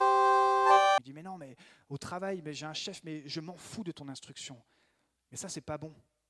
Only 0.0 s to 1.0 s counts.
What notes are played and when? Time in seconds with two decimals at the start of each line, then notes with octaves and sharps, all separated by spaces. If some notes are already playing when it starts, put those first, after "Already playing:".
Already playing: G4 C5
0.66 A5
0.70 D5 G5